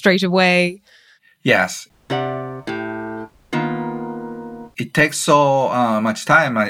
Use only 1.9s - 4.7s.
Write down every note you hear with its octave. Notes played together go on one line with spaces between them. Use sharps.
C3 G4 D5 F#5
A2 G4
D#3 A#3 B3 F4